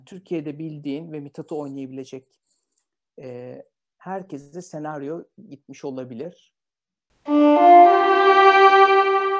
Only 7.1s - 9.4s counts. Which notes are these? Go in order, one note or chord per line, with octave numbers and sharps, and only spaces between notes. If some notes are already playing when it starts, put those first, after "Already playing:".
D4
F4
G4